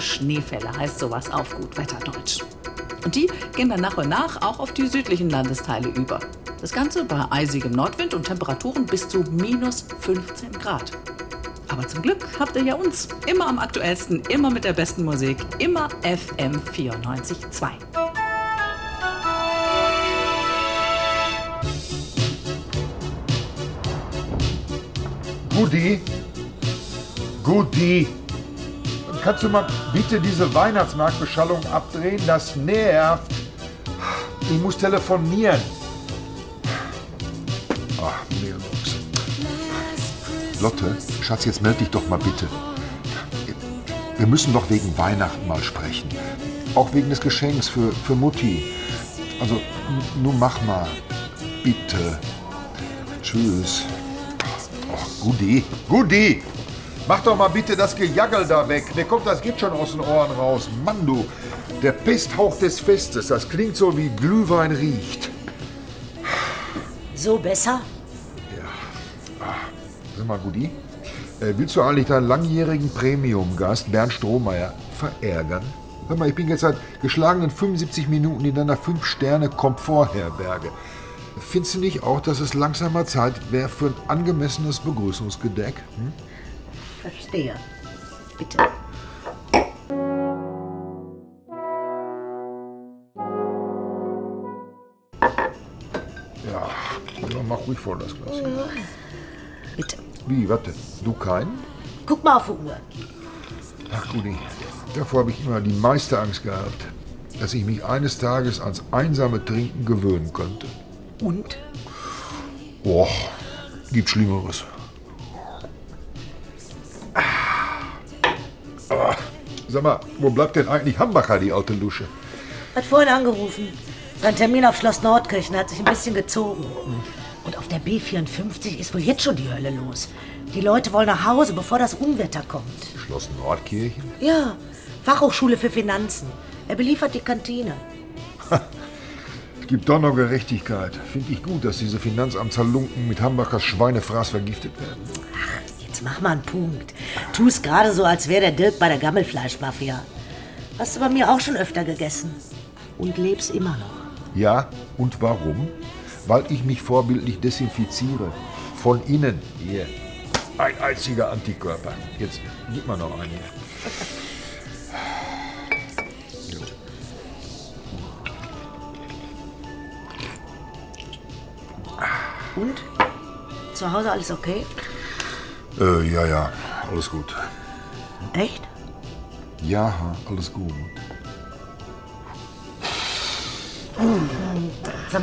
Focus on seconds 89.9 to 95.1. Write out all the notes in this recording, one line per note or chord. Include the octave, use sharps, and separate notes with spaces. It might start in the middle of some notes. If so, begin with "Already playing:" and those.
Already playing: F#2 E3 B3 C#4
B2 B3 E4
G#2 F#3 B3 G#4
F#4
B4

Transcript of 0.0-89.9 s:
Schneefälle heißt sowas auf gut Wetterdeutsch. Und die gehen dann nach und nach auch auf die südlichen Landesteile über. Das Ganze bei eisigem Nordwind und Temperaturen bis zu minus 15 Grad. Aber zum Glück habt ihr ja uns. Immer am aktuellsten, immer mit der besten Musik. Immer FM 94.2. Gudi? Gudi? Kannst du mal bitte diese Weihnachtsmarktbeschallung abdrehen? Das nervt. Ich muss telefonieren. Ach, Mailbox. Lotte, Schatz, jetzt meld dich doch mal bitte. Wir müssen doch wegen Weihnachten mal sprechen. Auch wegen des Geschenks für, für Mutti. Also, nun mach mal. Bitte. Tschüss. Gudi. Gudi! Mach doch mal bitte das Gejaggel da weg. Mir kommt das geht schon aus den Ohren raus. Mann, du. Der Pesthauch des Festes. Das klingt so wie Glühwein riecht. So besser? Sag mal, Gudi. Äh, willst du eigentlich deinen langjährigen Premium-Gast Bernd Strohmeier verärgern? Hör mal, ich bin jetzt seit geschlagenen 75 Minuten in deiner 5-Sterne-Komfortherberge. Findest du nicht auch, dass es langsam mal Zeit wäre für ein angemessenes Begrüßungsgedeck? Hm? Verstehe. Bitte.